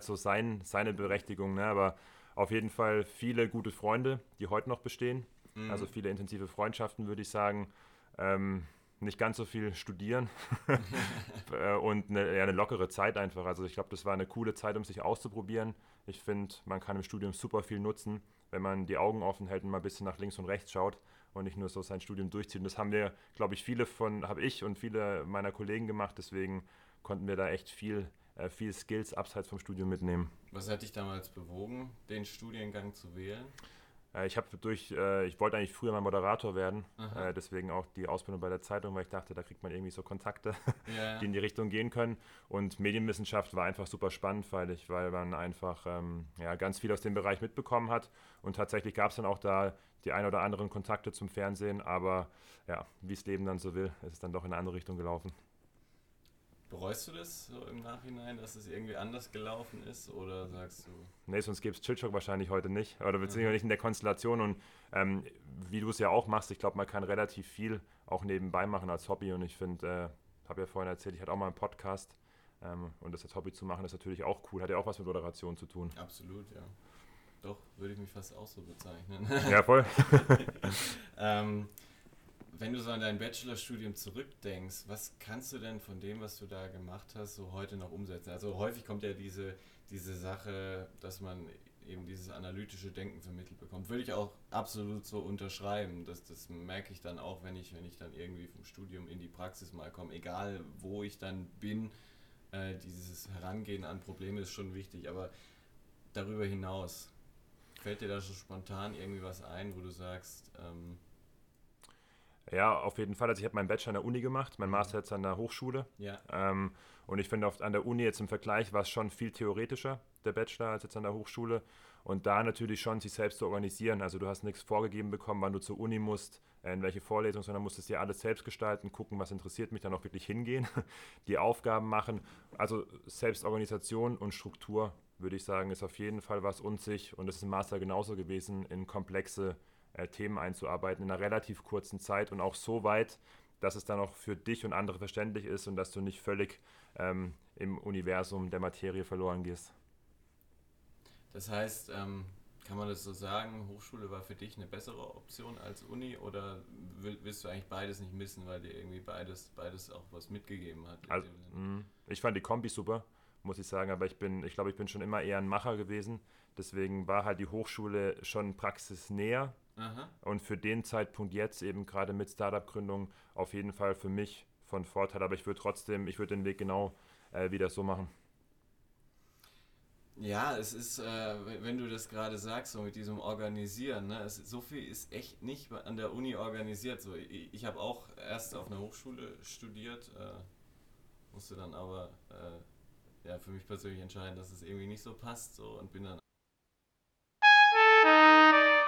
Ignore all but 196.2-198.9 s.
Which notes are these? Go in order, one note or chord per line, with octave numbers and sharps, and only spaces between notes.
G#5
A4
D#4
D5